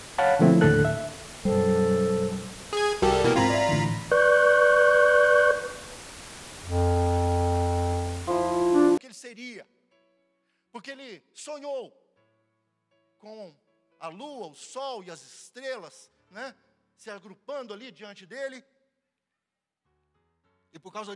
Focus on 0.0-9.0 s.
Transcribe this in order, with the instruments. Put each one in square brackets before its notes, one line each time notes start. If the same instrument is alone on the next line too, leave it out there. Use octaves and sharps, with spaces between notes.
[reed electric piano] C#5 F5 F#5 A5 B5
B2 D3 F3 A3 C4 E4
D#2 A2 D3 A4 F#6
E5
[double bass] F#2 B2 [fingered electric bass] G3 [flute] A4 [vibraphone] C5
[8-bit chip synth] G#4 G#6
[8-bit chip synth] C2 G3 A4 [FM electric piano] F#4 A#4 G5
[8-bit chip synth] B2 E3 A#3
[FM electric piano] G#2 C4 G#6 [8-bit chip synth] F4 A#5 B5
[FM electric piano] D5 E5
A2 D3 E3
[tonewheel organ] B4 D5 C#6 F#6 G6
[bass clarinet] F2
[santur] F3 E4
[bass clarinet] D4